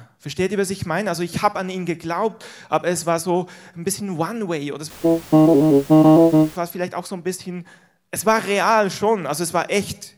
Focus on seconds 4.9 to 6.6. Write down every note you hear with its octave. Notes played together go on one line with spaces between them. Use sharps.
E3
D#3
E3
C#3
D#3
C#3
D#3
D#3
E3
D#3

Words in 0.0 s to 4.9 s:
Versteht ihr, was ich meine? Also ich habe an ihn geglaubt, aber es war so ein bisschen One-Way oder es